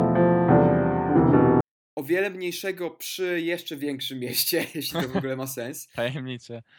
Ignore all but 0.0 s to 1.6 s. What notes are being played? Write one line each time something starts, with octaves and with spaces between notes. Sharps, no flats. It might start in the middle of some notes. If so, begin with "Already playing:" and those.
Already playing: E2 B2 F3 A3 E4 A4
F3
E2 C3 G3 D4 A4
D3
E1 D2 C3 E3
B2
C3